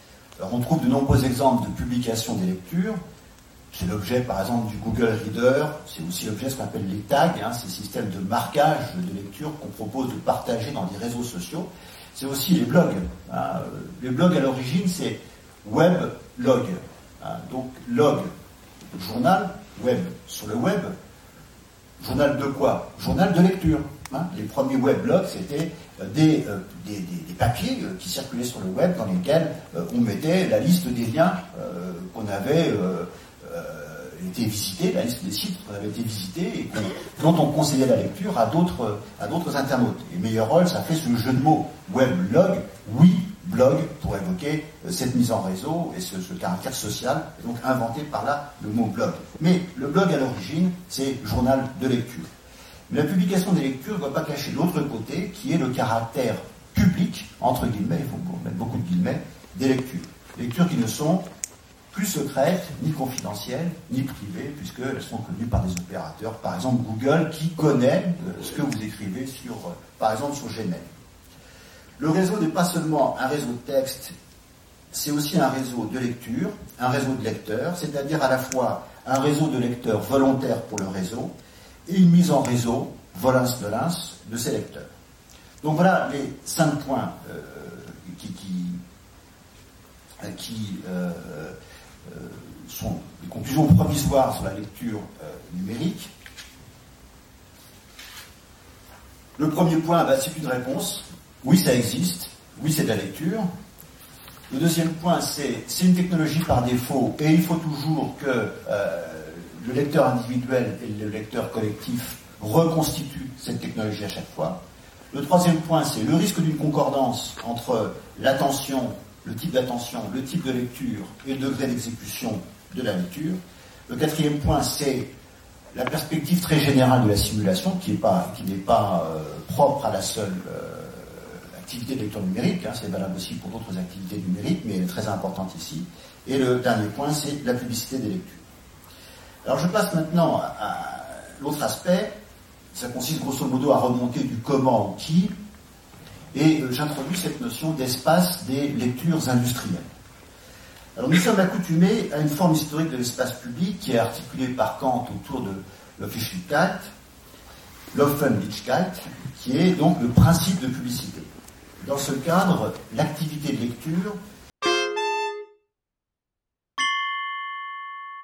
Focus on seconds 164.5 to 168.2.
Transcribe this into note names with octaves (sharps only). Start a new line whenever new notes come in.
F4 G#4 C5 D6
A5
C#6 A6 C7 F#7 G7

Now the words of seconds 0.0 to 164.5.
on trouve de nombreux exemples de publication des lectures. C'est l'objet, par exemple, du Google Reader. C'est aussi l'objet de ce qu'on appelle les tags, hein, ces systèmes de marquage de lecture qu'on propose de partager dans des réseaux sociaux. C'est aussi les blogs. Hein. Les blogs, à l'origine, c'est weblog. Hein. Donc, log, journal, web. Sur le web, journal de quoi? Journal de lecture. Les premiers weblogs, c'était euh, euh, des, des, papiers euh, qui circulaient sur le web dans lesquels on mettait la liste des liens qu'on avait été visités, la liste des sites qu'on avait été visités et dont on conseillait la lecture à d'autres à d'autres internautes. Et Rôle, ça fait ce jeu de mots weblog, oui blog pour évoquer cette mise en réseau et ce, ce, caractère social, donc inventé par là le mot blog. Mais le blog à l'origine, c'est journal de lecture. Mais la publication des lectures ne doit pas cacher l'autre côté, qui est le caractère public, entre guillemets, il faut mettre beaucoup de guillemets, des lectures. Lectures qui ne sont plus secrètes, ni confidentielles, ni privées, puisqu'elles sont connues par des opérateurs, par exemple Google, qui connaît euh, ce que vous écrivez sur, euh, par exemple, sur Gmail. Le réseau n'est pas seulement un réseau de texte, c'est aussi un réseau de lecture, un réseau de lecteurs, c'est-à-dire à la fois un réseau de lecteurs volontaires pour le réseau, et une mise en réseau, volens volins, de ces lecteurs. Donc voilà les cinq points euh, qui, qui, euh, euh, sont les conclusions provisoires sur la lecture numérique. Le premier point, bah, c'est une réponse. Oui, ça existe. Oui, c'est de la lecture. Le deuxième point, c'est c'est une technologie par défaut et il faut toujours que le lecteur individuel et le lecteur collectif reconstituent cette technologie à chaque fois. Le troisième point, c'est le risque d'une concordance entre l'attention, le type d'attention, le type de lecture et le degré d'exécution de la lecture. Le quatrième point, c'est la perspective très générale de la simulation, qui n'est pas, euh, propre à la seule euh, activité de lecture numérique, hein, c'est valable aussi pour d'autres activités numériques, mais elle est très importante ici. Et le dernier point, c'est la publicité des lectures. Alors je passe maintenant à, l'autre aspect. Ça consiste grosso modo à remonter du comment au qui. Et euh, j'introduis cette notion d'espace des lectures industrielles. Alors nous sommes accoutumés à une forme historique de l'espace public qui est articulée par Kant autour de l'Öffentlichkeit, l'Offenlichkeit, qui est donc le principe de publicité. Dans ce cadre, l'activité de lecture